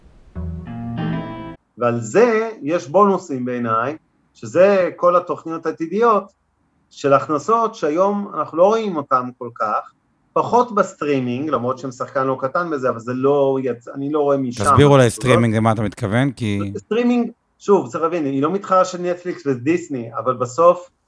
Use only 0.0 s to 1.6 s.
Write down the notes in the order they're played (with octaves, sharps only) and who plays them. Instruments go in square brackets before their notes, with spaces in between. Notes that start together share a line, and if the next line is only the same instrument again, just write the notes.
[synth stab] E2 F#3
[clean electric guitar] A#2
[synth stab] E3 A3 [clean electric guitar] D#4 G4
[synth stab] A#1 C4 [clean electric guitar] E4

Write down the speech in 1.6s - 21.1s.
ועל זה יש בונוסים בעיניי, שזה כל התוכניות העתידיות של הכנסות שהיום אנחנו לא רואים אותן כל כך, פחות בסטרימינג, למרות שהם שחקן לא קטן בזה, אבל זה לא, יצ... אני לא רואה משם. תסביר אולי סטרימינג למה אתה מתכוון, כי... סטרימינג, שוב, צריך להבין, היא לא מתחרה של נטפליקס ודיסני, אבל בסוף